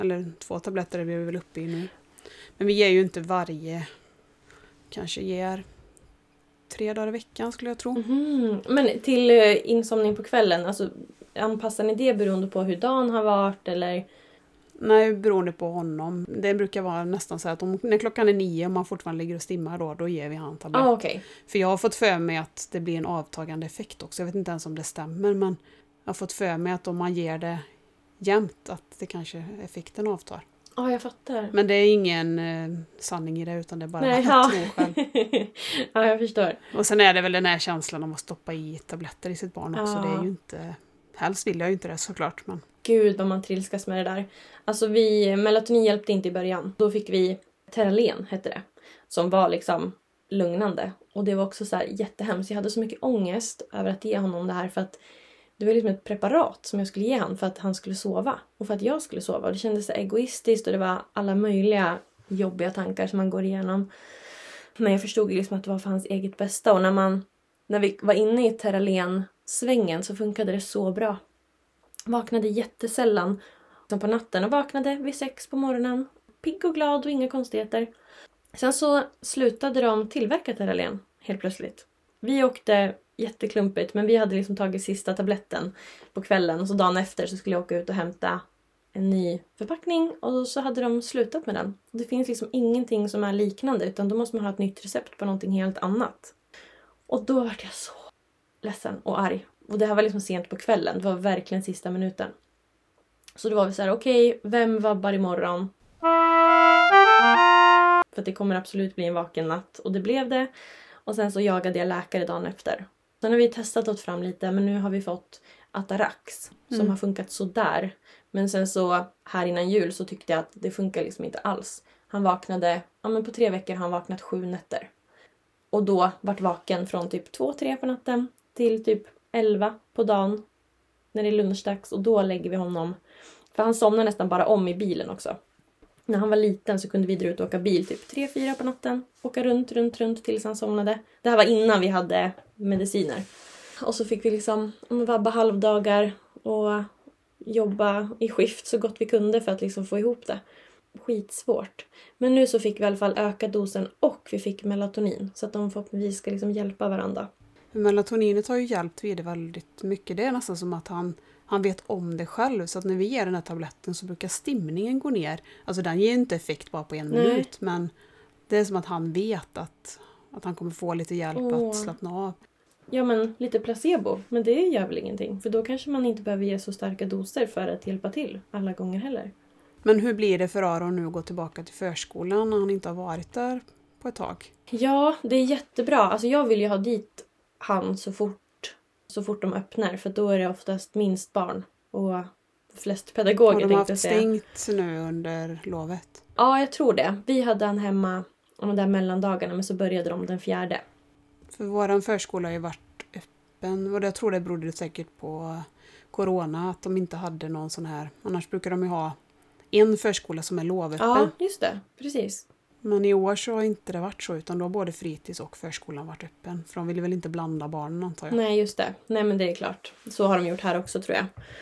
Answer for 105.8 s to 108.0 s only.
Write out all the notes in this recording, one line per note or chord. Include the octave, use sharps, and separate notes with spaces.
E4 E5
F5
G4 G5
A4
A#3
F4 A#5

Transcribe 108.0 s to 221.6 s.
För att det kommer absolut bli en vaken natt. Och det blev det. Och sen så jagade jag läkare dagen efter. Sen har vi testat oss fram lite, men nu har vi fått Atarax som Mm. har funkat sådär. Men sen så här innan jul så tyckte jag att det funkar liksom inte alls. Han vaknade, ja men på tre veckor har han vaknat sju nätter. Och då vart vaken från typ två, tre på natten till typ elva på dagen när det är lunchdags och då lägger vi honom. För han somnar nästan bara om i bilen också. När han var liten så kunde vi dra ut och åka bil typ 3-4 på natten. Åka runt, runt, runt tills han somnade. Det här var innan vi hade mediciner. Och så fick vi liksom vabba halvdagar och jobba i skift så gott vi kunde för att liksom få ihop det. Skitsvårt. Men nu så fick vi i alla fall öka dosen och vi fick melatonin. Så att de förhoppningsvis ska liksom hjälpa varandra. Melatoninet har ju hjälpt Vide väldigt mycket. Det är nästan som att han, han vet om det själv. Så att när vi ger den här tabletten så brukar stimningen gå ner. Alltså den ger inte effekt bara på en Nej. minut. Men det är som att han vet att, att han kommer få lite hjälp Åh. att slappna av. Ja men lite placebo, men det gör väl ingenting. För då kanske man inte behöver ge så starka doser för att hjälpa till alla gånger heller. Men hur blir det för Aron nu att gå tillbaka till förskolan när han inte har varit där på ett tag? Ja, det är jättebra. Alltså jag vill ju ha dit han så fort, så fort de öppnar för då är det oftast minst barn och flest pedagoger Har de haft stängt nu under lovet? Ja, jag tror det. Vi hade han hemma de där mellandagarna men så började de den fjärde. För vår förskola har ju varit öppen och jag tror det berodde säkert på Corona att de inte hade någon sån här. Annars brukar de ju ha en förskola som är lovöppen. Ja, just det. Precis. Men i år så har inte det varit så utan då har både fritids och förskolan varit öppen. För de ville väl inte blanda barnen antar jag. Nej, just det. Nej, men det är klart. Så har de gjort här också tror jag.